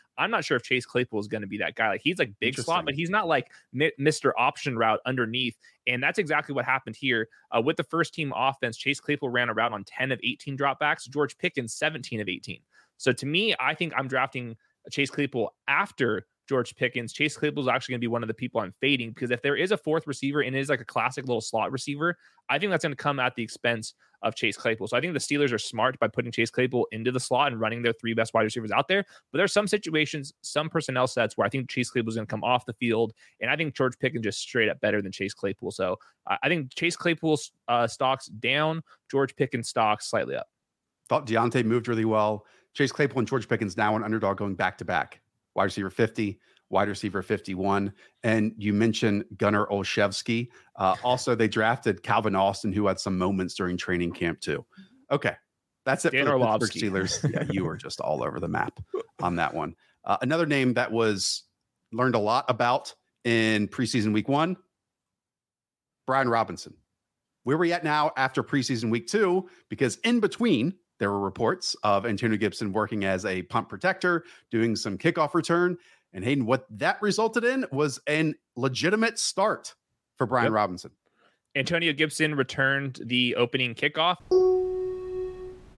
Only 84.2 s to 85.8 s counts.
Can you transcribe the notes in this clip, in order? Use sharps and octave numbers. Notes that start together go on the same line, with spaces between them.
F#4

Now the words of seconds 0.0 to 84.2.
I'm not sure if Chase Claypool is going to be that guy. Like he's like big slot, but he's not like Mr. Option route underneath. And that's exactly what happened here uh, with the first team offense. Chase Claypool ran a route on 10 of 18 dropbacks. George Pickens 17 of 18. So to me, I think I'm drafting Chase Claypool after George Pickens. Chase Claypool is actually going to be one of the people I'm fading because if there is a fourth receiver and it is like a classic little slot receiver, I think that's going to come at the expense of Chase Claypool. So I think the Steelers are smart by putting Chase Claypool into the slot and running their three best wide receivers out there. But there are some situations, some personnel sets where I think Chase Claypool is going to come off the field, and I think George Pickens just straight up better than Chase Claypool. So I think Chase Claypool's uh, stocks down, George Pickens stocks slightly up. Thought Diontae moved really well. Chase Claypool and George Pickens now an underdog going back to back. Wide receiver 50, wide receiver 51. And you mentioned Gunnar Olszewski. Uh, also, they drafted Calvin Austin, who had some moments during training camp, too. Okay. That's it Dan for the Orlovsky. Pittsburgh Steelers. yeah, you were just all over the map on that one. Uh, another name that was learned a lot about in preseason week one Brian Robinson. Where are we at now after preseason week two? Because in between there were reports of Antonio Gibson working as a punt protector, doing some kickoff return. And Hayden, what that resulted in was an legitimate start for Brian yep. Robinson. Antonio Gibson returned the opening kickoff.